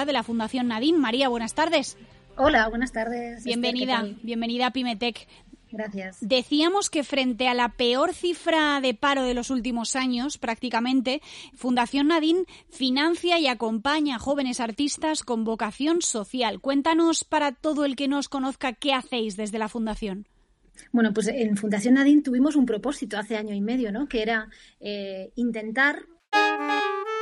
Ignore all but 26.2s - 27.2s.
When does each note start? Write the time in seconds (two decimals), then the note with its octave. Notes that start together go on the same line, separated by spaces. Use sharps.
26.33 D#4 G#4
26.58 D4
26.69 G#4
26.81 G4
27.05 A4